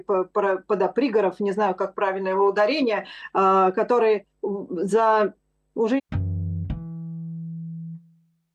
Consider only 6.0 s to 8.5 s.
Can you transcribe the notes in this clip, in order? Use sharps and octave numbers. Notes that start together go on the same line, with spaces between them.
F#2 E3
E3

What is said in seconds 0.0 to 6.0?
Подопригоров, не знаю, как правильно его ударение, а, который за уже